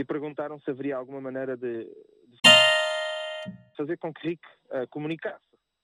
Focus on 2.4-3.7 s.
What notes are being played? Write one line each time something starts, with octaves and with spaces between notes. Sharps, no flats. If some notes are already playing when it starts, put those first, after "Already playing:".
D#5 F5 A5 A#5 C6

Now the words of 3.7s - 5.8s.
fazer com que Rick ah, comunicasse.